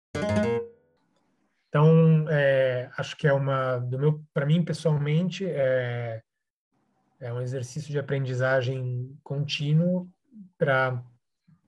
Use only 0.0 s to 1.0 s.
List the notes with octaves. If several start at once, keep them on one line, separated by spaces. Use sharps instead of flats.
D3
G#3
G#2
G#3
A#2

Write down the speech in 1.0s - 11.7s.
Então, é, acho que é uma, do meu, para mim pessoalmente, é, é um exercício de aprendizagem contínuo para